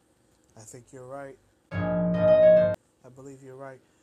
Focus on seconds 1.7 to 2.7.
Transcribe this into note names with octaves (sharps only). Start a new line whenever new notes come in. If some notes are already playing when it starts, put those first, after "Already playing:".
A#1 G#2 F3 C#5
A#1 G#2 F3 D#5
D#5
C#5
F3 C5